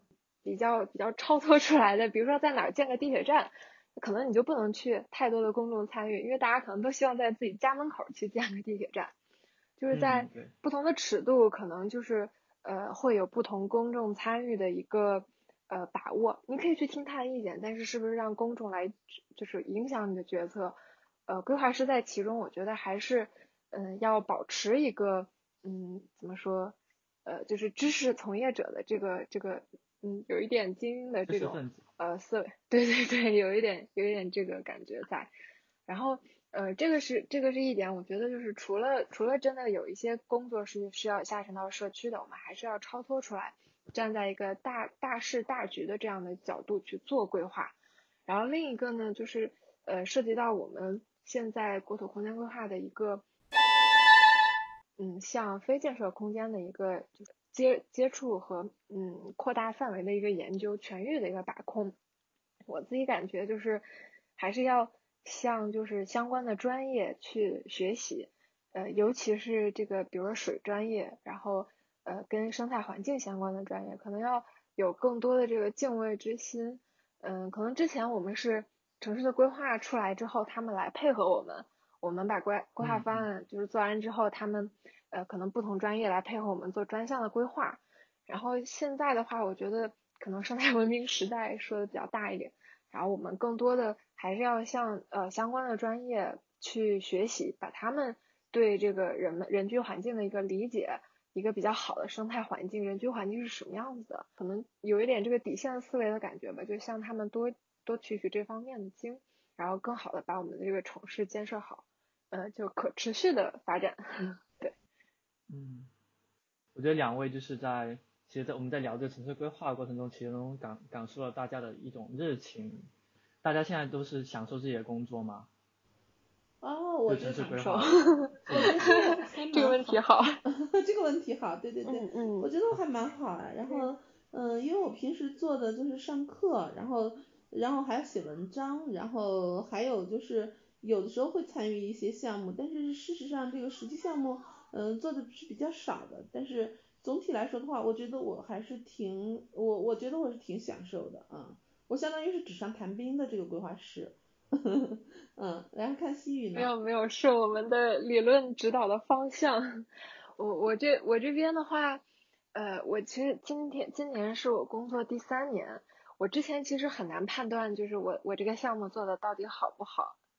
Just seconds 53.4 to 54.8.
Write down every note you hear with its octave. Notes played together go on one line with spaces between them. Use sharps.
A5 B5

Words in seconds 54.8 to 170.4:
嗯，像非建设空间的一个就是接接触和嗯扩大范围的一个研究，全域的一个把控，我自己感觉就是还是要向就是相关的专业去学习，呃，尤其是这个比如说水专业，然后呃跟生态环境相关的专业，可能要有更多的这个敬畏之心，嗯，可能之前我们是城市的规划出来之后，他们来配合我们。我们把规规划方案就是做完之后，他们呃可能不同专业来配合我们做专项的规划。然后现在的话，我觉得可能生态文明时代说的比较大一点，然后我们更多的还是要向呃相关的专业去学习，把他们对这个人们人居环境的一个理解，一个比较好的生态环境，人居环境是什么样子的，可能有一点这个底线思维的感觉吧，就向他们多多取取这方面的经，然后更好的把我们的这个城市建设好。呃，就可持续的发展，嗯，我觉得两位就是在，其实，在我们在聊这个城市规划过程中，其实能感感受到大家的一种热情。大家现在都是享受自己的工作吗？哦，我城市规划，这个问题好，这个问题好， 对对对，嗯嗯，我觉得我还蛮好啊。然后，嗯，因为我平时做的就是上课，然后，然后还要写文章，然后还有就是。有的时候会参与一些项目，但是事实上这个实际项目，嗯，做的是比较少的。但是总体来说的话，我觉得我还是挺，我我觉得我是挺享受的啊。我相当于是纸上谈兵的这个规划师，嗯，然后看西语呢？没有没有，是我们的理论指导的方向。我我这我这边的话，呃，我其实今天今年是我工作第三年，我之前其实很难判断，就是我我这个项目做的到底好不好。